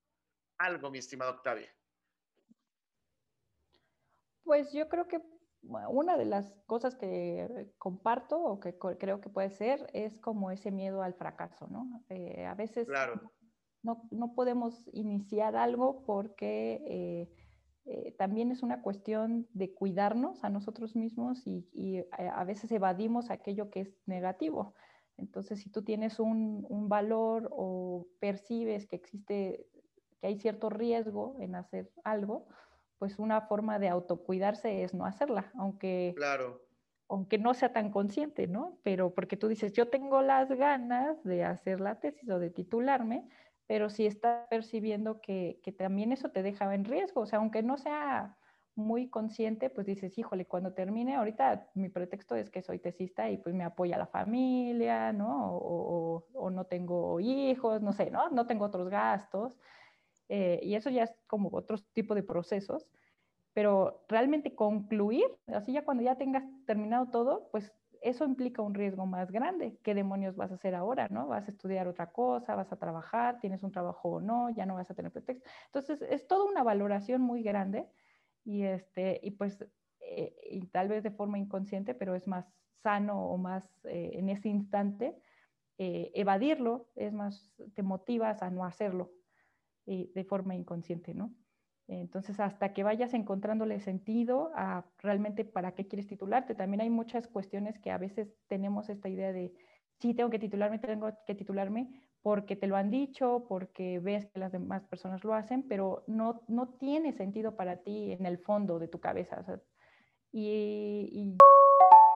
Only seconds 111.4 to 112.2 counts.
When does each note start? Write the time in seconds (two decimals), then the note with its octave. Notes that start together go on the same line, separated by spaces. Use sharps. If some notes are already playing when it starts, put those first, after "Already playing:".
Already playing: C#5 C#6
111.80 F#5
111.92 A5